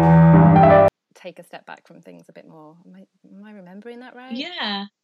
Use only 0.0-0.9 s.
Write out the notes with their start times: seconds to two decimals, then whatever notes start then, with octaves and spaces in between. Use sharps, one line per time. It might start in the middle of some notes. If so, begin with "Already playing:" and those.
Already playing: E2 E3
0.33 G2
0.56 G5
0.63 E5
0.70 D5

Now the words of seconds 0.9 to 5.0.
take a step back from things a bit more. Am I, am I remembering that right? Yeah,